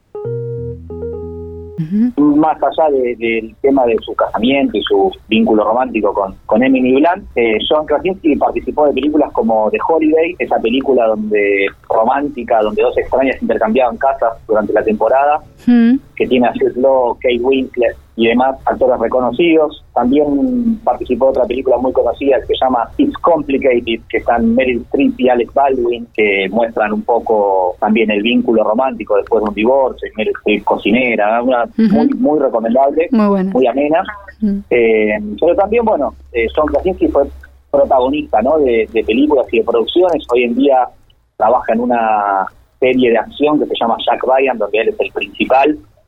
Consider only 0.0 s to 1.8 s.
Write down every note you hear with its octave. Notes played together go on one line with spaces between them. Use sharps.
G#4
B2 A#4
E2
E2 G#4
A#4
G#4
E2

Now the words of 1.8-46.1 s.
Más allá del tema de su casamiento y su vínculo romántico con, con Emily Blunt, eh, John Krasinski participó de películas como The Holiday, esa película donde romántica, donde dos extrañas intercambiaban casas durante la temporada, que tiene a Jude Law, Kate Winslet, y demás actores reconocidos. También participó de otra película muy conocida que se llama It's Complicated, que están Meryl Streep y Alex Baldwin, que muestran un poco también el vínculo romántico después de un divorcio, y Meryl Streep cocinera, una muy, muy recomendable, muy, amena. Eh, pero también, bueno, eh, John Krasinski fue protagonista ¿no? de, de películas y de producciones. Hoy en día trabaja en una serie de acción que se llama Jack Ryan, donde él es el principal.